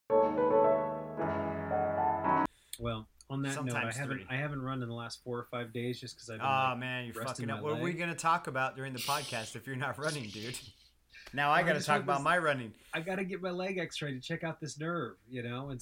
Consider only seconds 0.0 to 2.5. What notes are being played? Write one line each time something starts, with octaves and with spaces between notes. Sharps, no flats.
D#2 D#3 G#3 A4 C#5
B4
A4 C#5
C#5 E5
F#2 E3 G#3
D#5 F#5
F#5 A5
D#3 F#3 C#4 G#5 B5